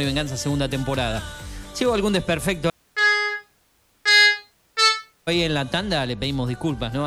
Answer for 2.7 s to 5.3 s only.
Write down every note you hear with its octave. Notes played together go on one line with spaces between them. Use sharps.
G#4
G#4
A4